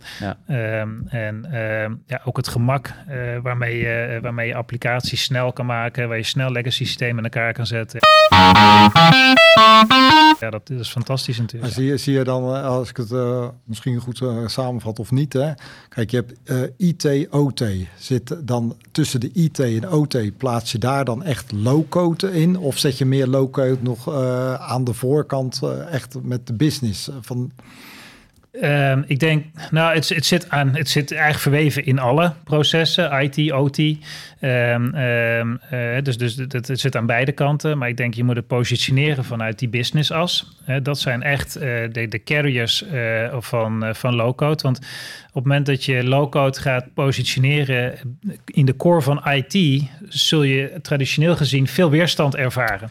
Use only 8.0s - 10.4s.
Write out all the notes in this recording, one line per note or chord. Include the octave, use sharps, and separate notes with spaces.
D#5
F#2
G#2
E3
C4
E5
A3
C4
D#4